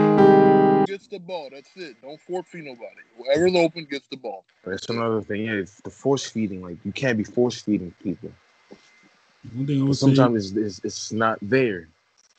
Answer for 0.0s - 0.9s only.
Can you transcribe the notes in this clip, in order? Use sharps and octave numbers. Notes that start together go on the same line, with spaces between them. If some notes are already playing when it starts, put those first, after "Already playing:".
Already playing: D#3 G#3 G#4
C3 G3 G4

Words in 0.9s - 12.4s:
gets the ball. That's it. Don't force feed nobody. Whoever's open gets the ball. That's another thing. Yeah, it's the force feeding. Like you can't be force feeding people. One thing I would say, Sometimes it's, it's it's not there.